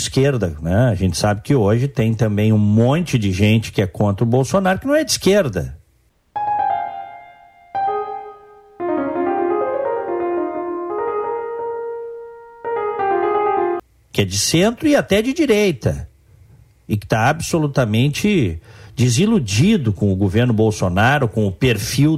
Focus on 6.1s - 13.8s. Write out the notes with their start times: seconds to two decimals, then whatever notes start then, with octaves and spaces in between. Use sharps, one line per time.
6.36 G#5
6.47 G#5
6.59 G5
6.70 F5
7.75 G5
7.87 G#4
8.80 F4
8.88 D#4
8.97 C#4
9.07 D#4
9.15 F4
9.26 G4
9.38 F4
9.50 G#4
9.61 C5
9.74 C#5
9.85 A#4
9.96 G4
10.08 F4
10.20 F4
10.37 D#4
10.55 F4
10.90 G#4
10.98 A#4
11.07 G#4
11.24 A#4
11.59 A#4
12.65 A#4
12.76 G#4
12.99 G4
13.11 F4
13.23 G#4
13.34 G#4
13.46 G4
13.57 F4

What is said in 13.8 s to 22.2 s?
que é de centro e até de direita e que está absolutamente desiludido com o governo Bolsonaro, com o perfil